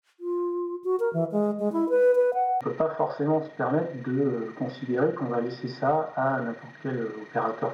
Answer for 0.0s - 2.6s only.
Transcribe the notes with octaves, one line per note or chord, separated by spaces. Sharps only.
F4
F#4
A#4
E3
G#3
G#3
E4
B4
B4
F#5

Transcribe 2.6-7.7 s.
peut pas forcément se permettre de euh, considérer qu'on va laisser ça à n'importe quel euh, opérateur